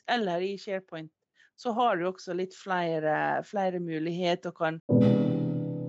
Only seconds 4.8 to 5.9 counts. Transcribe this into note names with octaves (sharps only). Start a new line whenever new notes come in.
C3 E3 G#3 B3 D4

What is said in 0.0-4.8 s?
eller i SharePoint, så har du også litt flere, flere muligheter og kan